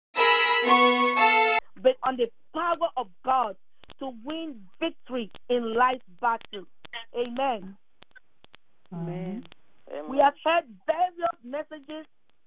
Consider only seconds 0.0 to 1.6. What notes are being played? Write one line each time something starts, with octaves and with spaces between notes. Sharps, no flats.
G#4 A#4 B5 E6
B3 C#6
A4 F5 A5 E6 C#7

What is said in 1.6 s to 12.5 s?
but on the power of God to win victory in life's battle. Amen. Amen. Amen. We have heard various messages